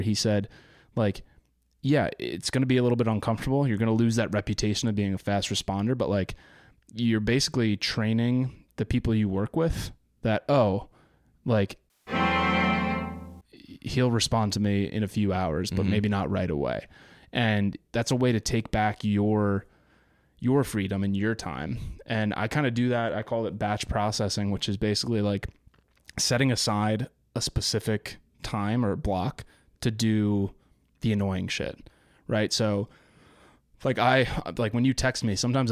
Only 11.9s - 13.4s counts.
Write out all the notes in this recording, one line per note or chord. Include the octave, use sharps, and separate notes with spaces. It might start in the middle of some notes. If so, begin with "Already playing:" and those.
E2 F#3 A3 C4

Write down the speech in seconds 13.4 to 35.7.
he'll respond to me in a few hours, but mm-hmm. maybe not right away. And that's a way to take back your your freedom and your time. And I kind of do that. I call it batch processing, which is basically like setting aside a specific time or block to do the annoying shit. Right? So like I like when you text me, sometimes